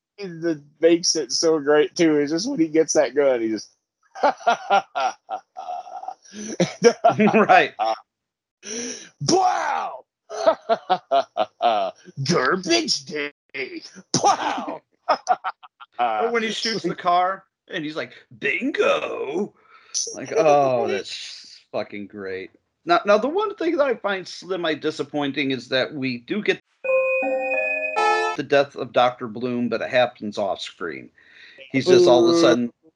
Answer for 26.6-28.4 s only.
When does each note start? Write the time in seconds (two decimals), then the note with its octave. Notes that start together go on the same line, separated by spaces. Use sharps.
26.84 C5 C6 D#7
27.22 C#4 C5 E5
27.54 D#5
27.97 F4 A4 F5 G#5